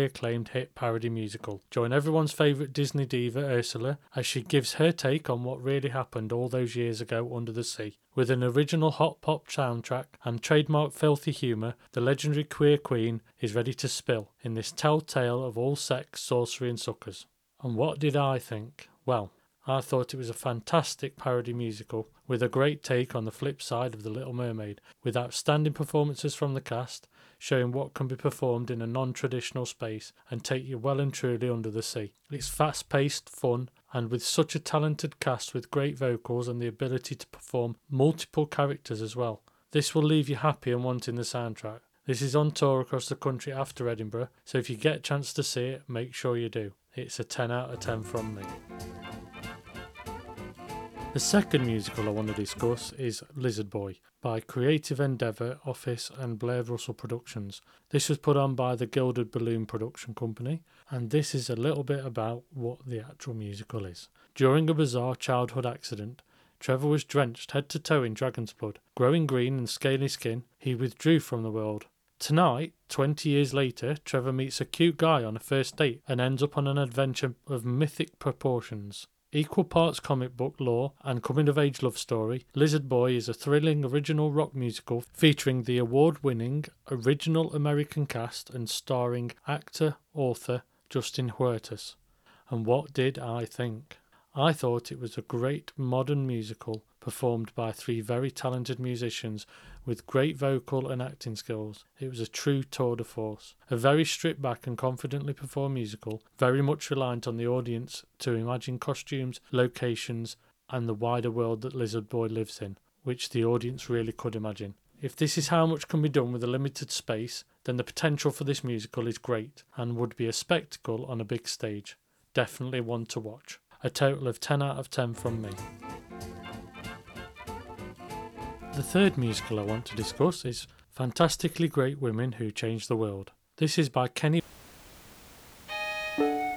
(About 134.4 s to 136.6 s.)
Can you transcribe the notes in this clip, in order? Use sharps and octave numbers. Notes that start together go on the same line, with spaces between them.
D#5 G#5
D4 A4 F#5